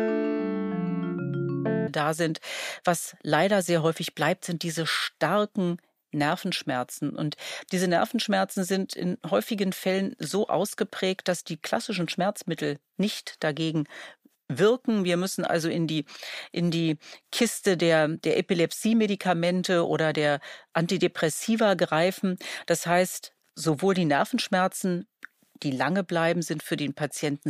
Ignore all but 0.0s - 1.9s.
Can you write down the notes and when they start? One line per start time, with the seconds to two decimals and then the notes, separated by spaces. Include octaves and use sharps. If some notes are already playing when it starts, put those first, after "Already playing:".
Already playing: A3 F4
0.08 D4
0.24 D4
0.39 G3
0.55 G3
0.72 F3
0.87 C#4
1.03 F4
1.19 C#3
1.34 F4
1.49 C#4
1.65 F3 A3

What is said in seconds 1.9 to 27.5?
da sind. Was leider sehr häufig bleibt, sind diese starken Nervenschmerzen. Und diese Nervenschmerzen sind in häufigen Fällen so ausgeprägt, dass die klassischen Schmerzmittel nicht dagegen wirken. Wir müssen also in die, in die Kiste der, der Epilepsie-Medikamente oder der Antidepressiva greifen. Das heißt, sowohl die Nervenschmerzen die lange bleiben, sind für den Patienten